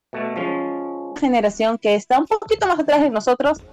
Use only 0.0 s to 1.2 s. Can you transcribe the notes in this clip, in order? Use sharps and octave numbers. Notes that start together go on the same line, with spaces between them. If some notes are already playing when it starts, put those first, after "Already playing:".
B2 A3
F3 G#3 C#4